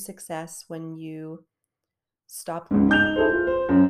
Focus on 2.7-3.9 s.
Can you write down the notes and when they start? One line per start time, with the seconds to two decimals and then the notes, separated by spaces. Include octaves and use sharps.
2.71 C#2 G#2
2.89 D#4 G6 F7
3.16 E4 G#4 A4 C5
3.30 F4
3.47 C5
3.69 F#2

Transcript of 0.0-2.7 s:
success when you stop